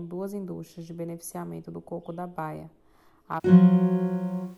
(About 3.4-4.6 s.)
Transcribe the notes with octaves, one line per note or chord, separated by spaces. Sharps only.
F3 F#3 F#4